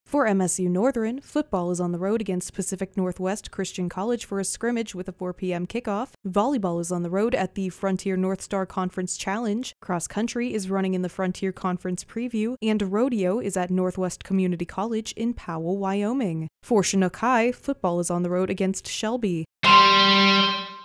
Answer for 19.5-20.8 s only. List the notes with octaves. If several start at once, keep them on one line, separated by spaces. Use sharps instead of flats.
G3 C6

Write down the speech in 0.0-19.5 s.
For MSU Northern, football is on the road against Pacific Northwest Christian College for a scrimmage with a 4 p.m. kickoff. Volleyball is on the road at the Frontier North Star Conference Challenge. Cross country is running in the Frontier Conference Preview, and rodeo is at Northwest Community College in Powell, Wyoming. For Chinook High, football is on the road against Shelby.